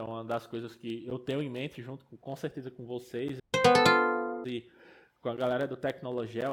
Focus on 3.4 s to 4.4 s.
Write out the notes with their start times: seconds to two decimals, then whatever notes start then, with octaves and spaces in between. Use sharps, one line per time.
3.54 C5
3.64 B3
3.75 A4
3.85 F4